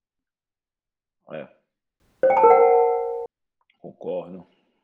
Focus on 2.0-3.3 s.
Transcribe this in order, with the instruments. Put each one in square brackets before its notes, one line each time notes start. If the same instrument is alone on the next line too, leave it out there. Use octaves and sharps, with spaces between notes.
[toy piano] C5
G5
A5
A#4
F#5